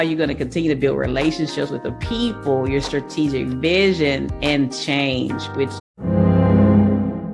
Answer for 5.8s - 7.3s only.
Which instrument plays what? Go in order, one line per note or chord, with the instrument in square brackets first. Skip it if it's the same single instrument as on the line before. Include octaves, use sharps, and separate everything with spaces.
[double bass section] C2 G2 E3 F3 G#3 C4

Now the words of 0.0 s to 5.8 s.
you're going to continue to build relationships with the people, your strategic vision, and change, which